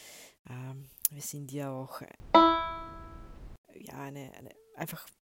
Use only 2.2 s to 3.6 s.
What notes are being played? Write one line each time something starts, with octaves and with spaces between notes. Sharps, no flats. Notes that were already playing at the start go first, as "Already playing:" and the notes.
E4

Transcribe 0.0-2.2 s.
ähm, wir sind ja auch